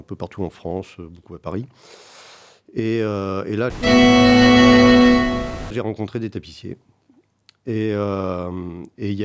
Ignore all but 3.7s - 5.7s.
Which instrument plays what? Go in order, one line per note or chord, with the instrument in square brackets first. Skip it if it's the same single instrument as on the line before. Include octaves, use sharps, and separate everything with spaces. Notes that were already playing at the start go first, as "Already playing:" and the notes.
[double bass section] A2 [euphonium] B3 [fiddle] F#4 E5